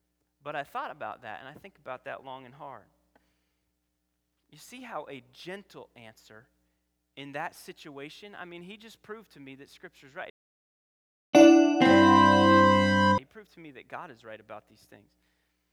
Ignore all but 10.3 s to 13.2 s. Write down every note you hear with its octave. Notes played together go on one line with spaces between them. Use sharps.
D4 E4 D5 F#5
G2 C4 C5 B5